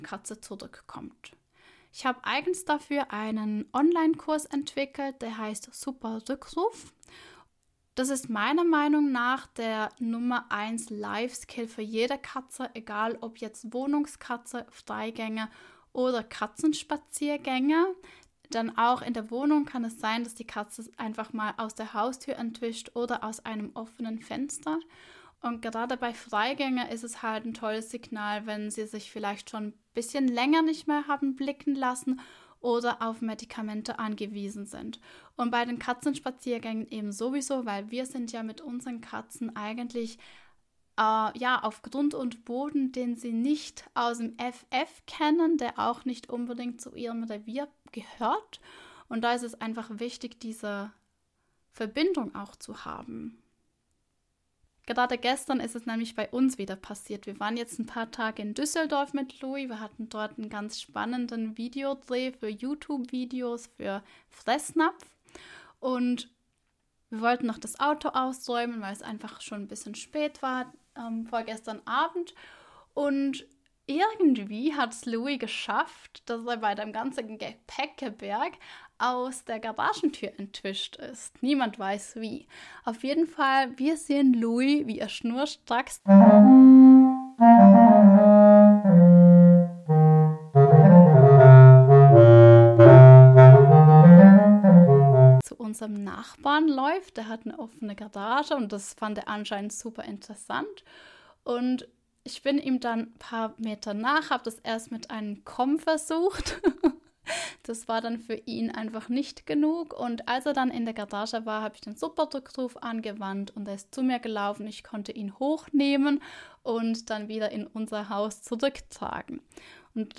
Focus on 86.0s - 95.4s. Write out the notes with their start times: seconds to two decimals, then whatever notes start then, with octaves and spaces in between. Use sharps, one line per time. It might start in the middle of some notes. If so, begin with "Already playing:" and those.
86.08 G3
86.21 A#3
86.25 G#3
86.42 C4
87.41 A#3
87.58 G3
87.74 A#3
87.87 G#3
88.01 G3
88.15 G#3
88.84 G3
88.89 F3
89.89 D#3
90.55 C#3
90.66 C#3
90.72 D#3
90.83 G3
90.88 F3
91.05 D#3
91.14 C3
91.22 C#3
91.37 C3
91.87 C#3
92.12 A#2
92.78 A#2
92.86 C3
93.36 C3
93.52 C#3
93.69 D#3
93.86 D#3
94.02 F3
94.18 G3
94.35 G#3
94.63 G3
94.68 F3
94.85 C#3
95.10 C3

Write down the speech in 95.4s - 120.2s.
zu unserem Nachbarn läuft. Der hat eine offene Garage und das fand er anscheinend super interessant. Und ich bin ihm dann ein paar Meter nach, habe das erst mit einem Komm versucht Das war dann für ihn einfach nicht genug. Und als er dann in der Garage war, habe ich den Superdrückruf angewandt und er ist zu mir gelaufen. Ich konnte ihn hochnehmen und dann wieder in unser Haus zurücktragen. Und